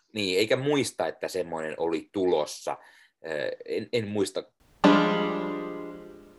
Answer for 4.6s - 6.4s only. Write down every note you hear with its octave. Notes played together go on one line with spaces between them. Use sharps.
F3 G3 G#3 D4 F4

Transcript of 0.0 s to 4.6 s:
Niin, eikä muista, että semmoinen oli tulossa. En, en muista,